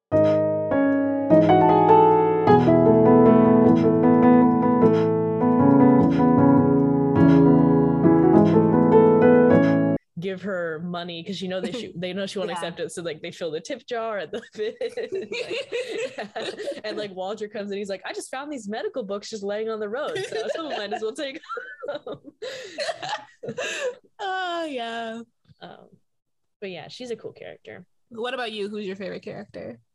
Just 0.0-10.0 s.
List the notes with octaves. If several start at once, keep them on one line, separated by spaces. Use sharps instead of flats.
G#2 D#3 D#4 D#5
C#4 C#5
G#2 E3 D#4 D#5
F#4 F#5
A5
G#4 G#5
A4 A5
E2 B2 G#4 G#5
E4 E5
A3 A4
B3
A3
B3
A2 E3 B3
A3
B3
B3
B3
B3
A2 E3 A3
B3
C#3 C#4
B3
E2 C#3 E3 B3
B3
C#3 C#4
C#3 C#4
E2 C#3 E3 C#4
B3
E3 E4
F#4
G#2 E3 G#3 G#4
A3 A4
B3 B4
A3 A4
B3 B4
A2 E3 C#4 C#5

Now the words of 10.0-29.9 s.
give her money because you know they she, they know she won't Yeah. accept it. So like they fill the tip jar at the like, and like Walter comes and he's like, I just found these medical books just laying on the road. So someone might as well take them. Oh yeah. um, but yeah, she's a cool character. What about you? Who's your favorite character?